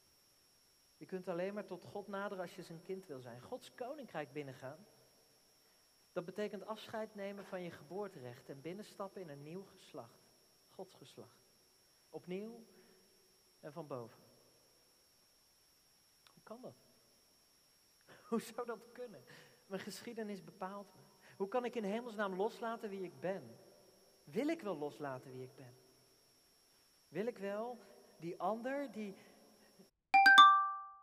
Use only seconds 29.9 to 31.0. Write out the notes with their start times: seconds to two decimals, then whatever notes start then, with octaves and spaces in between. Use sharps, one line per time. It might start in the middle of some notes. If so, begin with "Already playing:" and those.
30.14 G5
30.26 G6
30.38 D6